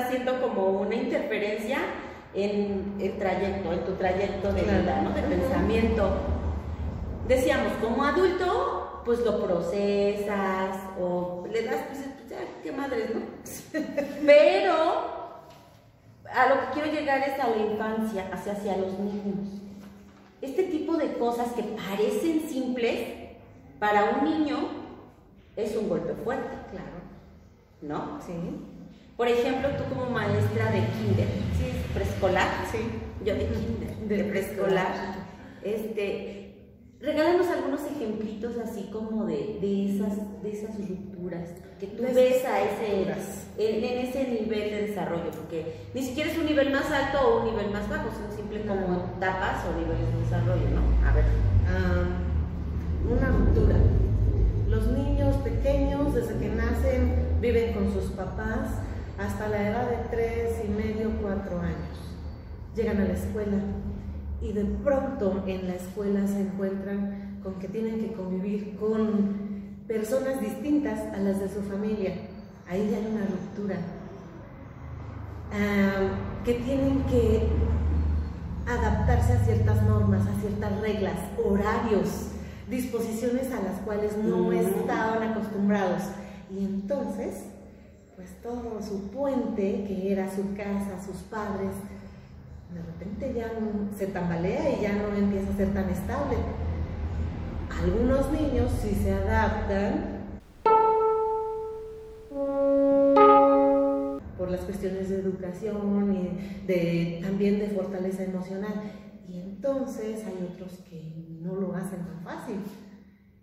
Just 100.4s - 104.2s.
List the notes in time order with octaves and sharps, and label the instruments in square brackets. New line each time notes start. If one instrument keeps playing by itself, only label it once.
[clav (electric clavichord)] A4
[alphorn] C#4
[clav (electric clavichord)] G#4